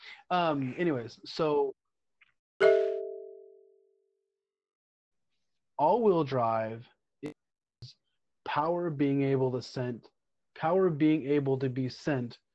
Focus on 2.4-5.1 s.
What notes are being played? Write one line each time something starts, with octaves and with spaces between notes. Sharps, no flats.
G4 A4 D#5 E5